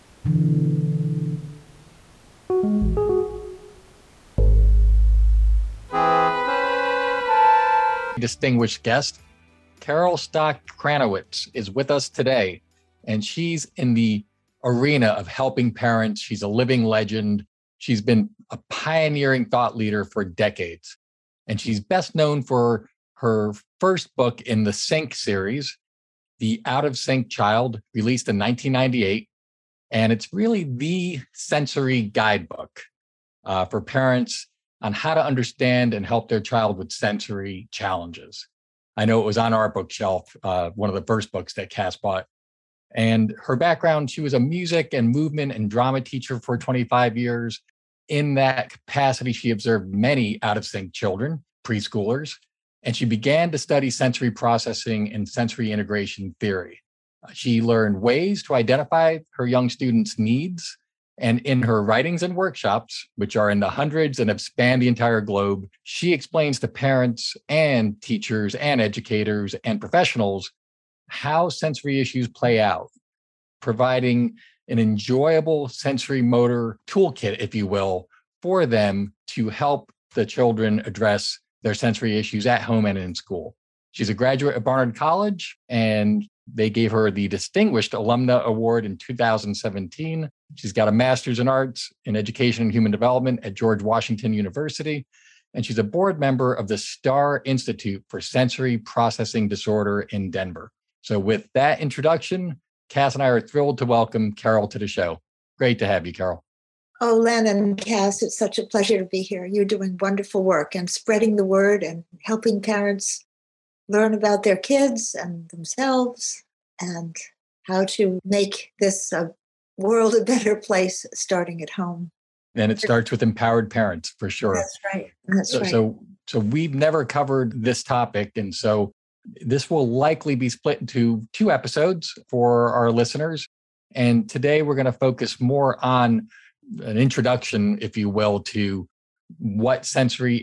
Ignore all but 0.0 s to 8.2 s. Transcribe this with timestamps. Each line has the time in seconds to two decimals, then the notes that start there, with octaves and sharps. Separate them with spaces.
0.24 B2 D3 E3
2.50 F#4
2.63 G#3
2.82 A1
2.97 G#4
3.09 F#4
4.38 G#1
5.93 E3 C4 G#4 B4
6.47 C#4 C5
7.29 A#4 C5 A5